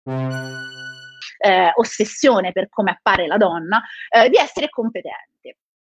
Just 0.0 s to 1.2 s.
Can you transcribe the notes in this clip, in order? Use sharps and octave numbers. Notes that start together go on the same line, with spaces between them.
C3
F#6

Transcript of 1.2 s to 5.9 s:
eh, ossessione per come appare la donna, eh, di essere competente.